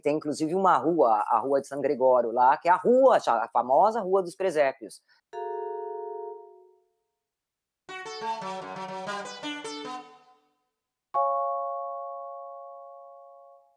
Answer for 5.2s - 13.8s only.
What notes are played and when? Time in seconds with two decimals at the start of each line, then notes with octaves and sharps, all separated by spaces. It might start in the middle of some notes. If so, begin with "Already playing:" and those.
5.33 F#4 G#4 A4 F5 A#5
7.89 F#4
8.05 A4
8.21 A3
8.41 F#3
8.62 F#2
8.76 F#3
8.88 F#3
9.07 G3
9.25 B4
9.43 D4
9.64 A4
9.85 B3
11.14 C#5 F5 G#5 C#6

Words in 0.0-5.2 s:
tem inclusive uma rua, a Rua de São Gregório lá, que é a rua, a famosa Rua dos Presépios.